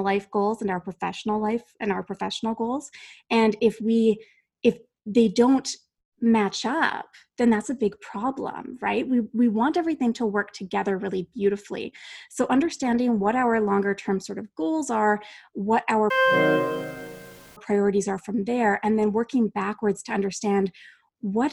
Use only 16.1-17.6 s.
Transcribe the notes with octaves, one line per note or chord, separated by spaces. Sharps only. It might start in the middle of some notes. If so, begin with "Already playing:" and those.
Already playing: C5
C3 D#3 F#3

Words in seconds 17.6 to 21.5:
priorities are from there, and then working backwards to understand what